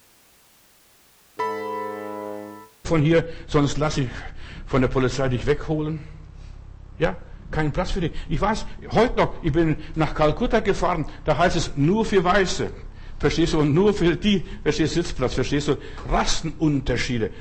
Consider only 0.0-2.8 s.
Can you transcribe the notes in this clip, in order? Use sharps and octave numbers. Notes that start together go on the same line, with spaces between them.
G#2 A4 B5